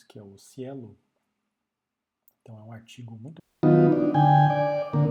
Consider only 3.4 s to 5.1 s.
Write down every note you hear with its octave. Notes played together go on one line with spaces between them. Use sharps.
D#3 F#3 B3 D#4 F4
D4
D3 G5 G#5
D5
D3 A#3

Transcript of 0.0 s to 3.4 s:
que é o Cielo, então é um artigo muito